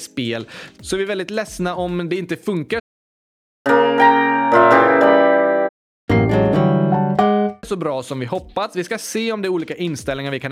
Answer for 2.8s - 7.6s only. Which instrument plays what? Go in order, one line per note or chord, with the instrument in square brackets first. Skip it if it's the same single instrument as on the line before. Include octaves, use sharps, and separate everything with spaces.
[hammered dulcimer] C#3 A#3
A#4 G5 A#5
A#2 F4 E5
C#3 E3 G4
G3 B5
[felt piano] A1 G4 C7 [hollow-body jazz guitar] F#2 A#3
[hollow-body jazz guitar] F#3 G#3 D4
[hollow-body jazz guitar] D3 F#3 G3 [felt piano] E3
[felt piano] F#5 A5
[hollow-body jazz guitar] G#3 [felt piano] F#5 D6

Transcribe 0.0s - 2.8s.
spel. Så vi är väldigt ledsna om det inte funkar